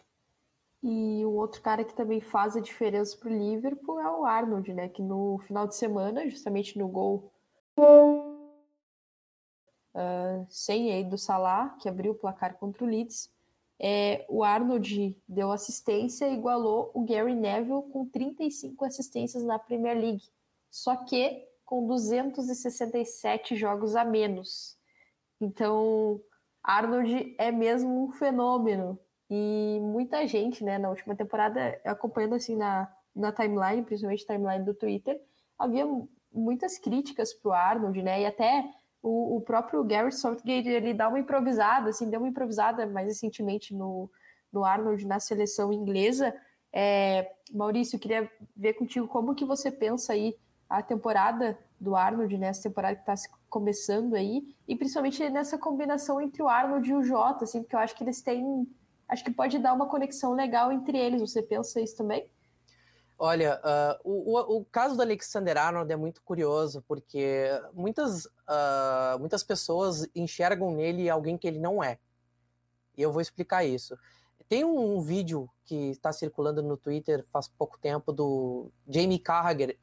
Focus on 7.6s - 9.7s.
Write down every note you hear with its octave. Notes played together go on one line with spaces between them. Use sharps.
D4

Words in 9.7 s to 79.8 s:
uh, sem aí do Salah, que abriu o placar contra o Leeds, é, o Arnold deu assistência e igualou o Gary Neville com 35 assistências na Premier League. Só que com 267 jogos a menos. Então, Arnold é mesmo um fenômeno. E muita gente, né, na última temporada, acompanhando assim na, na timeline, principalmente timeline do Twitter, havia muitas críticas pro Arnold, né? E até o, o, próprio Gary Southgate, ele dá uma improvisada, assim, deu uma improvisada mais recentemente no, no Arnold na seleção inglesa. É, Maurício, queria ver contigo como que você pensa aí a temporada do Arnold, né? Essa temporada que está começando aí, e principalmente nessa combinação entre o Arnold e o Jota, assim, porque eu acho que eles têm acho que pode dar uma conexão legal entre eles. Você pensa isso também? Olha, uh, o, o, caso do Alexander Arnold é muito curioso, porque muitas, uh, muitas pessoas enxergam nele alguém que ele não é. E eu vou explicar isso. Tem um, um vídeo que está circulando no Twitter faz pouco tempo do Jamie Carragher,